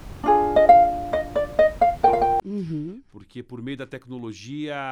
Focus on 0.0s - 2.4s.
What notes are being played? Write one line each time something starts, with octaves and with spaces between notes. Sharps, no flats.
D4 F4 G#4
D#5
F5
D#5
D5
D#5
F5
F4 A#4 G5
F5
G5